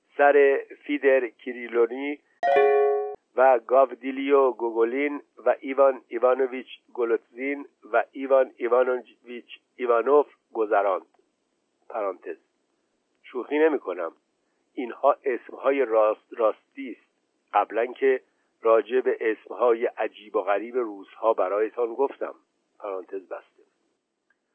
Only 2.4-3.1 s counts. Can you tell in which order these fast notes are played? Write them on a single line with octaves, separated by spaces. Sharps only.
F5 C#5 F#5 G#4